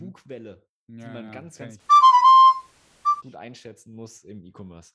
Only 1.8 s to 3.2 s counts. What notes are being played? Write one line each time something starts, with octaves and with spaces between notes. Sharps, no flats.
D6
C6
B5
C6
D6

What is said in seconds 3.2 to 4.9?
gut einschätzen muss im E-Commerce.